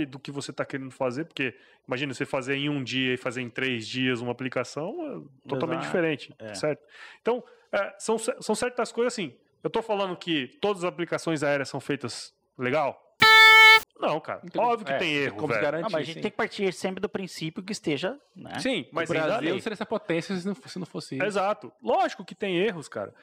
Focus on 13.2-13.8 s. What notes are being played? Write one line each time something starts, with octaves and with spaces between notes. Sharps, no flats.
A4